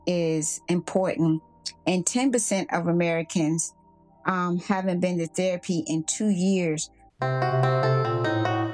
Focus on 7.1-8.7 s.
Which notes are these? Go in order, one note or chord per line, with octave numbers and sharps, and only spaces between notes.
C3 C4
F#4
C3
C4
C3 A4
A#2 C4
A2 D#4
A2 F#4